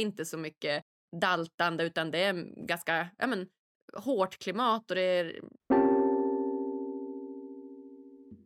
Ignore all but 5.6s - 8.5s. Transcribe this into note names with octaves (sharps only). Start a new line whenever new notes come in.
C4 C#4 F4 G4 A#4 A5